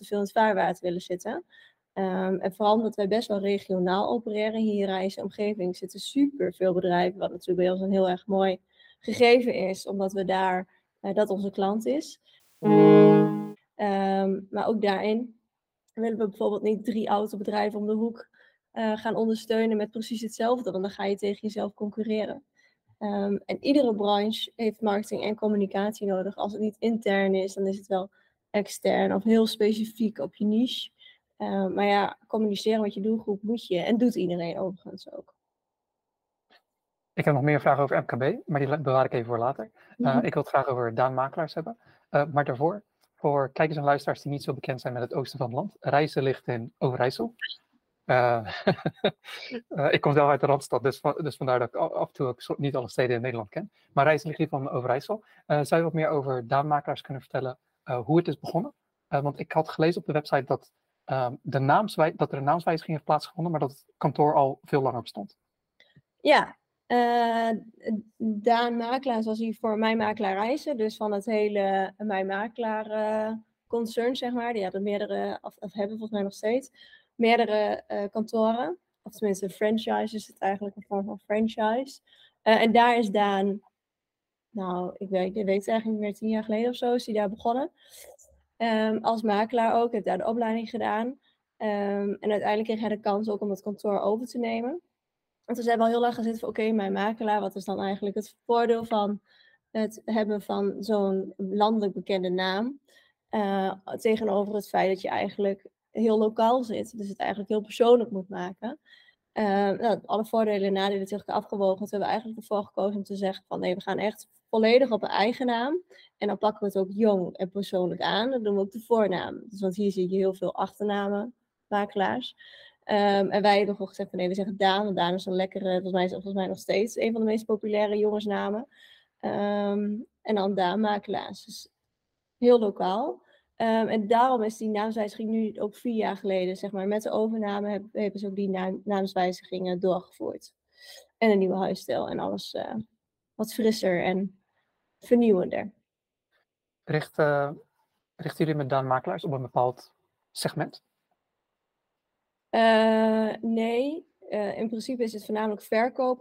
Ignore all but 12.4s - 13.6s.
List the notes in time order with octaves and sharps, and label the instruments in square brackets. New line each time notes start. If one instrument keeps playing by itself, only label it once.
[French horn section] D#3 G#3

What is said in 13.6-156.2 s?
Um, maar ook daarin willen we bijvoorbeeld niet drie autobedrijven om de hoek uh, gaan ondersteunen met precies hetzelfde, want dan ga je tegen jezelf concurreren. Um, en iedere branche heeft marketing en communicatie nodig. Als het niet intern is, dan is het wel extern of heel specifiek op je niche. Uh, maar ja, communiceren met je doelgroep moet je en doet iedereen overigens ook. Ik heb nog meer vragen over MKB, maar die bewaar ik even voor later. Uh, mm -hmm. Ik wil het graag over Daan hebben. Uh, maar daarvoor, voor kijkers en luisteraars die niet zo bekend zijn met het oosten van het land. Reizen ligt in Overijssel. Ik kom zelf uit de Randstad, dus, van, dus vandaar dat ik af en toe ook niet alle steden in Nederland ken. Maar Reizen ligt hier van Overijssel. zou je wat meer over Daanmakelaars kunnen vertellen hoe het is begonnen? want ik had gelezen op de website dat um, de naamswij dat er een naamswijziging heeft plaatsgevonden, maar dat het kantoor al veel langer bestond. Ja, uh, Daan Makelaar was hier voor Mijn Makelaar Reizen, dus van het hele Mijn Makelaar uh, concern, zeg maar. Die hadden meerdere, of, hebben volgens mij nog steeds, meerdere uh, kantoren. Of tenminste, franchise is het eigenlijk, een vorm van franchise. en daar is Daan, nou, ik weet, ik weet het eigenlijk niet meer, tien jaar geleden of zo is hij daar begonnen. Um, als makelaar ook, heeft daar de opleiding gedaan. Um, en uiteindelijk kreeg hij de kans ook om het kantoor over te nemen. En toen zijn we al heel lang gezeten van, oké, mijn makelaar, wat is dan eigenlijk het voordeel van het hebben van zo'n landelijk bekende naam? Uh, tegenover het feit dat je eigenlijk heel lokaal zit. Dus het eigenlijk heel persoonlijk moet maken. Uh, nou, alle voordelen en nadelen elkaar afgewogen. Toen hebben we eigenlijk ervoor gekozen om te zeggen van nee, we gaan echt volledig op een eigen naam. En dan pakken we het ook jong en persoonlijk aan. Dan doen we ook de voornaam. Dus want hier zie je heel veel achternamen, makelaars. Um, en wij hebben gewoon gezegd van nee, we zeggen Daan. Want Daan is een lekkere, volgens mij is volgens mij nog steeds een van de meest populaire jongensnamen. Um, en dan Daan makelaars. Dus heel lokaal. Um, en daarom is die naamswijziging nu ook vier jaar geleden, zeg maar, met de overname hebben, hebben ze ook die naam, naamswijzigingen doorgevoerd. En een nieuwe huisstijl en alles uh, wat frisser en vernieuwender. Richt, richten jullie met Daan Makelaars op een bepaald segment? Uh, nee, uh, in principe is het voornamelijk verkoop.